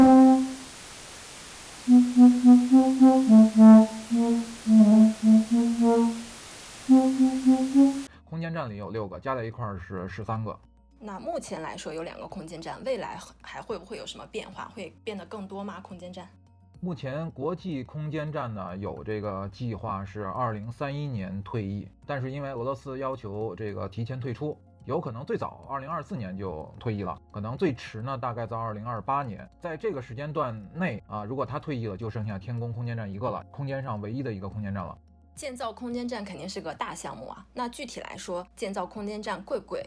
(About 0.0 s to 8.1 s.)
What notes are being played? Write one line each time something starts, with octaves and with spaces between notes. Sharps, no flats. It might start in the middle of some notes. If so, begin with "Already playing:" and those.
Already playing: C4
B3
B3
B3
C4
C4
A3
A3
A#3
A3
G#3
A3
A3
A#3
A#3
C4
C4
C4
C#4